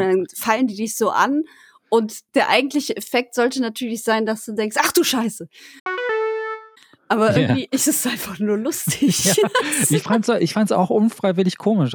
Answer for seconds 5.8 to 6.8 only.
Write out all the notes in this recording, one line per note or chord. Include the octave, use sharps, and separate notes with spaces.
F#4
B4
A4